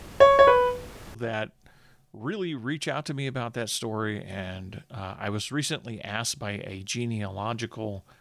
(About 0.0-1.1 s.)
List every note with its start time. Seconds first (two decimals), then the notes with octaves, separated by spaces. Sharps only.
0.20 C#5
0.39 C#5
0.47 B4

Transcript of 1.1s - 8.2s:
that really reach out to me about that story. And uh, I was recently asked by a genealogical